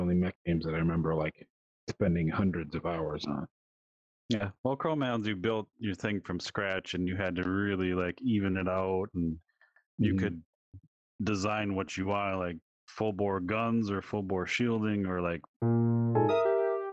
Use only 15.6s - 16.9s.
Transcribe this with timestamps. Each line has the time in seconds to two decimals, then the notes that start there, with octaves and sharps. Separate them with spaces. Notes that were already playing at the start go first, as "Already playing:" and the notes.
15.62 A#2 A#3
16.15 G#2 A4 G#5
16.29 A#4 E5 D#6
16.45 G4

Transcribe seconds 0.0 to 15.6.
only mech games that I remember like spending hundreds of hours on. Yeah. Well, Chromehounds, you built your thing from scratch and you had to really like even it out and you Mhm. could design what you want, like full bore guns or full bore shielding or like